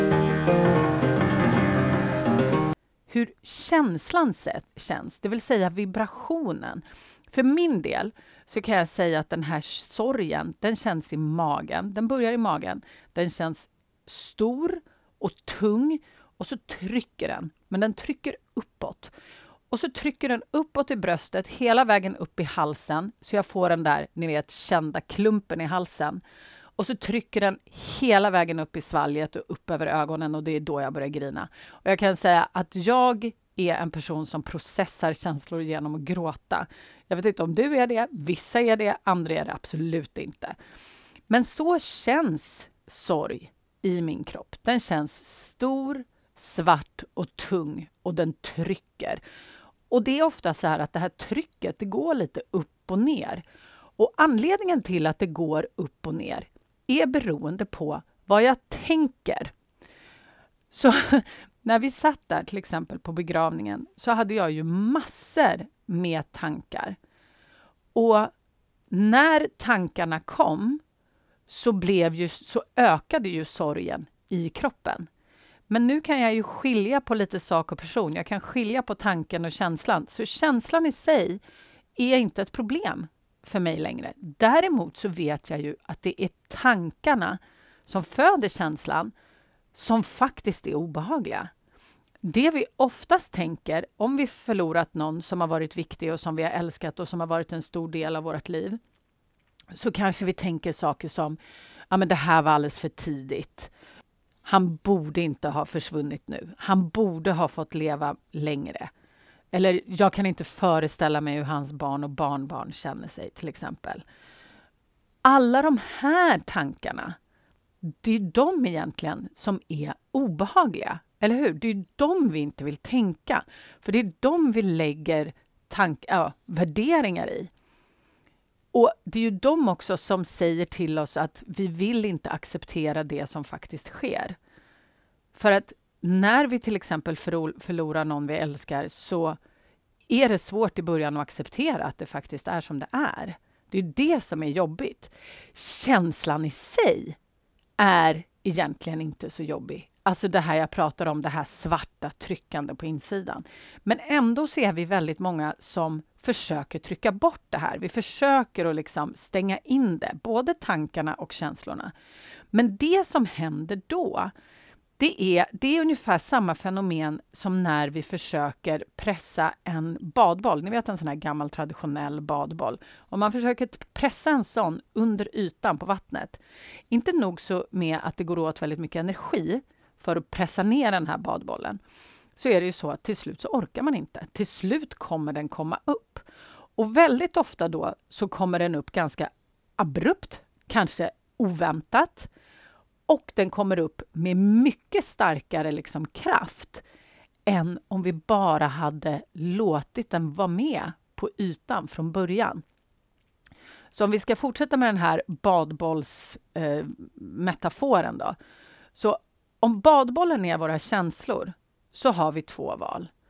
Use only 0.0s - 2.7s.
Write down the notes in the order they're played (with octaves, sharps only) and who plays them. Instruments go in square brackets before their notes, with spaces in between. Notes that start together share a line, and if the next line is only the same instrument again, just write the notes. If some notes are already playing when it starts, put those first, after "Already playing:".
Already playing: [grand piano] D#3 G4 [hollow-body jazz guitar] G3
[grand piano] D#2
D#3
[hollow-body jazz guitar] F3 [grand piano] A#3
[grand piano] F1
[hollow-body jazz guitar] D#3
[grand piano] F1
[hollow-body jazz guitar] C3 [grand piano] D#3
[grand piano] F1 [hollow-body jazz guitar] G2
[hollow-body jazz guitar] G2
[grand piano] F2 [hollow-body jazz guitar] A#2
[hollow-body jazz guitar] A#2
[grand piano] F1 [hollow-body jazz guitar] G2
[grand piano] C3
F1
D#4
[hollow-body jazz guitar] A#2 [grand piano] G3
[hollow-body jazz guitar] C3
[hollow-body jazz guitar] D#3 [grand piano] G3